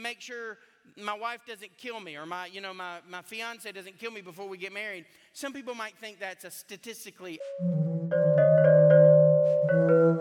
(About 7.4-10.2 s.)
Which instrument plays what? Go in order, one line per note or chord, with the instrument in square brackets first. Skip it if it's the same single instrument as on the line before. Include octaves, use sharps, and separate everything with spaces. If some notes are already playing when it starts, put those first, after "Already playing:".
Already playing: [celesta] C#5
[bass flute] F3
D#3
E3
[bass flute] E3 [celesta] C5 D5
[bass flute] D#3
[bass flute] D3 [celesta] C#5 D#5
[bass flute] D#3
[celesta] C#5
C5 D5
C5 D5
[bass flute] D#3
[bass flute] E3 [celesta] C#5
[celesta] B4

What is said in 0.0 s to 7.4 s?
make sure my wife doesn't kill me or my, you know, my, my fiance doesn't kill me before we get married. Some people might think that's a statistically